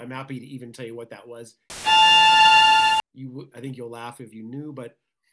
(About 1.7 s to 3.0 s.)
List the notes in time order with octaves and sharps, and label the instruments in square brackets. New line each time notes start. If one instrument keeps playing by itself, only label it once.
[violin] A5 F6